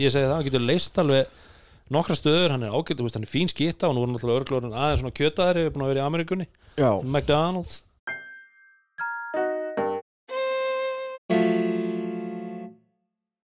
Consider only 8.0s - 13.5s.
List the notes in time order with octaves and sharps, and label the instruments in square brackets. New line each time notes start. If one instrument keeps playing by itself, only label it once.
[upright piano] G6 C7
[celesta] A#5 F6 G#6
[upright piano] D#4 F#4 [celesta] D#5 A#6
[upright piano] G2 [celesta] A#4 G5
[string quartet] C5
[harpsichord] F3 F#3 A3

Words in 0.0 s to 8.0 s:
ég segi það, hann getur leist alveg nokkra stöður, hann er ágætt, hann er fín skita og nú er náttúrulega örglóðurinn aðeins svona kjötaðar hefur búin að vera í Amerikunni, McDonald's